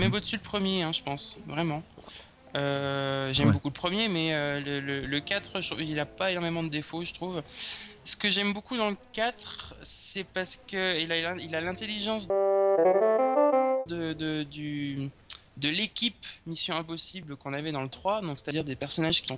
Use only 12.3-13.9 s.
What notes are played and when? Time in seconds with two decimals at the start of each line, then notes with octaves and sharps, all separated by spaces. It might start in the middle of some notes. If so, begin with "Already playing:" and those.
Already playing: G3
12.78 E3
12.85 F#3
12.94 G3
13.00 A3
13.18 C4
13.36 D4
13.52 C4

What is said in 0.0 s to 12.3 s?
même au-dessus le premier, hein, je pense, vraiment. Euh, j'aime beaucoup le premier, mais euh, le, le, 4, il a pas énormément de défauts, je trouve. Ce que j'aime beaucoup dans le 4, c'est parce que il a, il a l'intelligence